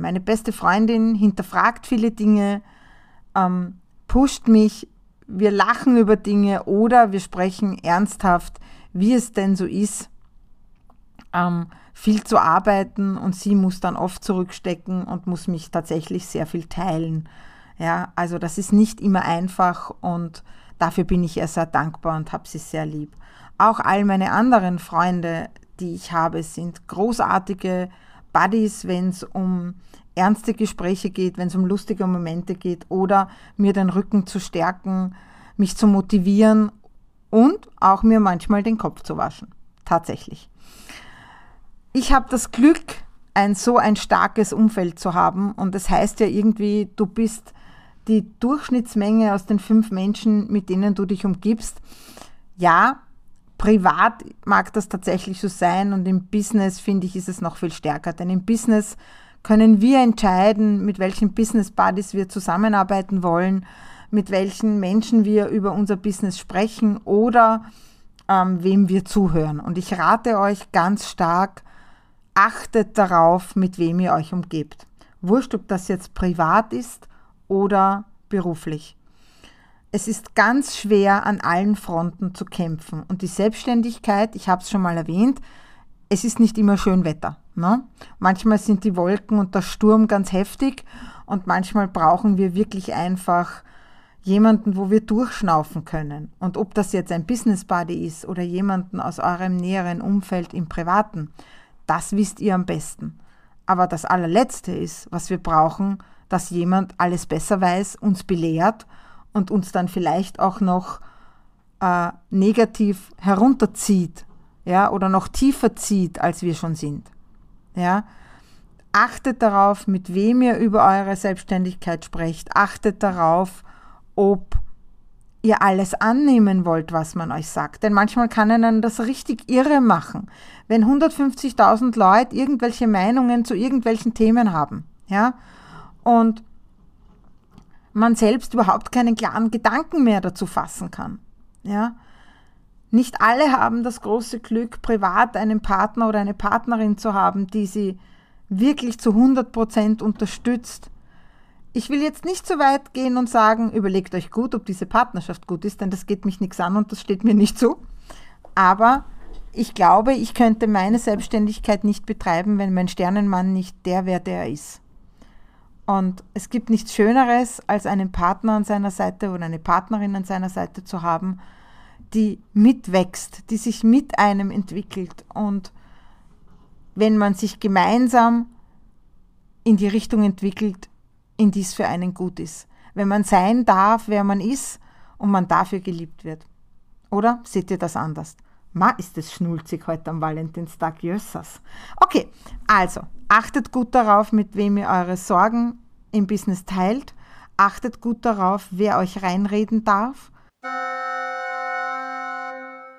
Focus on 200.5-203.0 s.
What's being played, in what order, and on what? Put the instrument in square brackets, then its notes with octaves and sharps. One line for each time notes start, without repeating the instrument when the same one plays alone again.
[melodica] C4 F#5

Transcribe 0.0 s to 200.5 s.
Meine beste Freundin hinterfragt viele Dinge, ähm, pusht mich, wir lachen über Dinge oder wir sprechen ernsthaft, wie es denn so ist, ähm, viel zu arbeiten und sie muss dann oft zurückstecken und muss mich tatsächlich sehr viel teilen. Ja, also das ist nicht immer einfach und dafür bin ich ihr sehr dankbar und habe sie sehr lieb. Auch all meine anderen Freunde, die ich habe, sind großartige Buddies, wenn es um ernste Gespräche geht, wenn es um lustige Momente geht oder mir den Rücken zu stärken, mich zu motivieren und auch mir manchmal den Kopf zu waschen. Tatsächlich. Ich habe das Glück, ein so ein starkes Umfeld zu haben und das heißt ja irgendwie, du bist die Durchschnittsmenge aus den fünf Menschen, mit denen du dich umgibst. Ja, Privat mag das tatsächlich so sein und im Business finde ich, ist es noch viel stärker. Denn im Business können wir entscheiden, mit welchen Business Buddies wir zusammenarbeiten wollen, mit welchen Menschen wir über unser Business sprechen oder ähm, wem wir zuhören. Und ich rate euch ganz stark, achtet darauf, mit wem ihr euch umgebt. Wurscht, ob das jetzt privat ist oder beruflich. Es ist ganz schwer, an allen Fronten zu kämpfen. Und die Selbstständigkeit, ich habe es schon mal erwähnt, es ist nicht immer schön Wetter. Ne? Manchmal sind die Wolken und der Sturm ganz heftig und manchmal brauchen wir wirklich einfach jemanden, wo wir durchschnaufen können. Und ob das jetzt ein Business Buddy ist oder jemanden aus eurem näheren Umfeld im Privaten, das wisst ihr am besten. Aber das allerletzte ist, was wir brauchen, dass jemand alles besser weiß, uns belehrt und uns dann vielleicht auch noch äh, negativ herunterzieht, ja, oder noch tiefer zieht, als wir schon sind. Ja. Achtet darauf, mit wem ihr über eure Selbstständigkeit sprecht. Achtet darauf, ob ihr alles annehmen wollt, was man euch sagt. Denn manchmal kann einen das richtig irre machen, wenn 150.000 Leute irgendwelche Meinungen zu irgendwelchen Themen haben. Ja? Und man selbst überhaupt keinen klaren Gedanken mehr dazu fassen kann. Ja? Nicht alle haben das große Glück, privat einen Partner oder eine Partnerin zu haben, die sie wirklich zu 100 Prozent unterstützt. Ich will jetzt nicht so weit gehen und sagen, überlegt euch gut, ob diese Partnerschaft gut ist, denn das geht mich nichts an und das steht mir nicht zu. Aber ich glaube, ich könnte meine Selbstständigkeit nicht betreiben, wenn mein Sternenmann nicht der wäre, der er ist. Und es gibt nichts Schöneres, als einen Partner an seiner Seite oder eine Partnerin an seiner Seite zu haben, die mitwächst, die sich mit einem entwickelt. Und wenn man sich gemeinsam in die Richtung entwickelt, in die es für einen gut ist. Wenn man sein darf, wer man ist und man dafür geliebt wird. Oder seht ihr das anders? Ma, ist es schnulzig heute am Valentinstag, Jössas. Okay, also achtet gut darauf, mit wem ihr eure Sorgen im Business teilt. Achtet gut darauf, wer euch reinreden darf